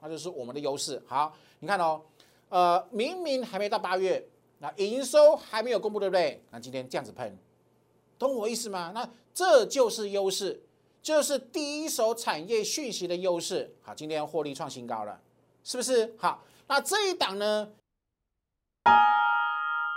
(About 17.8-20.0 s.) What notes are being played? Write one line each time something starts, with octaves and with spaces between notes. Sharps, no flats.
G#5 A#5 D#6 F6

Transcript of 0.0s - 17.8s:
那就是我们的优势。好，你看哦，呃，明明还没到八月，那营收还没有公布，对不对？那今天这样子喷，懂我意思吗？那这就是优势，就是第一手产业讯息的优势。好，今天获利创新高了，是不是？好。那这一档呢？